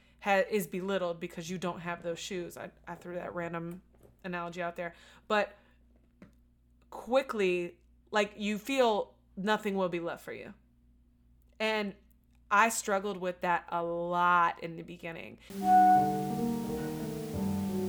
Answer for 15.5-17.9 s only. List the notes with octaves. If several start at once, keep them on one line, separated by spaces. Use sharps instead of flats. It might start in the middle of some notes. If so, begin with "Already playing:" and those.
Already playing: G3
D#4 F#5
D3
A#3
D#3
A3
G2
F#3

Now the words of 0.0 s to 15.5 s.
ha- is belittled because you don't have those shoes. I I threw that random analogy out there, but quickly like you feel nothing will be left for you. And I struggled with that a lot in the beginning.